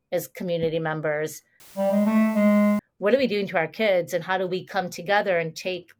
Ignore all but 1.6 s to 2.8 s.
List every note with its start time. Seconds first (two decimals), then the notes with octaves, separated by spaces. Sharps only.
1.77 G3
1.92 G#3
2.06 A3
2.35 G#3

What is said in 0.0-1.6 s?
as community members,